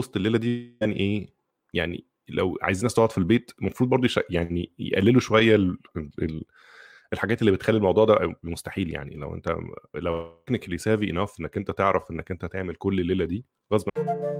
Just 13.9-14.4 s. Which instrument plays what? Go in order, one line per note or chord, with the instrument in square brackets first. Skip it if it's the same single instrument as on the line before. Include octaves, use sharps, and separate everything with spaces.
[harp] D3 F3 [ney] A#4
[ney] F5
D5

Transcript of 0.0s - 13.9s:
وسط الليلة دي يعني إيه؟ يعني لو عايز الناس تقعد في البيت المفروض برضه يعني يقللوا شوية ال ال الحاجات اللي بتخلي الموضوع ده مستحيل يعني. لو أنت لو technically savvy enough إنك أنت تعرف إنك أنت تعمل كل الليلة دي غصب